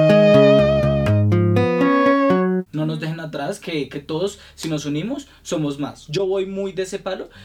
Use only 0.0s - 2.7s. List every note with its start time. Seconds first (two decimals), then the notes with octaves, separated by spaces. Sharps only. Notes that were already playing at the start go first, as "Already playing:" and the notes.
Already playing: D#3 D#5
0.09 G#3
0.34 C#3
0.59 C#2
0.83 C#2
1.08 G#2
1.32 F3
1.56 B3
1.81 C#4 C#5
2.06 C#4
2.30 F#3